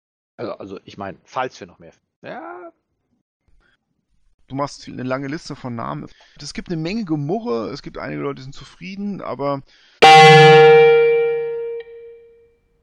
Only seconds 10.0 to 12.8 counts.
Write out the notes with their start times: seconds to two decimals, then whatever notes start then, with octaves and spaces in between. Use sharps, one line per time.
10.03 A#4 G5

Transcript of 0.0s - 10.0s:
Also, also ich meine, falls wir noch mehr finden. Ja, Du machst eine lange Liste von Namen. Es gibt eine Menge Gemurre, es gibt einige Leute, die sind zufrieden, aber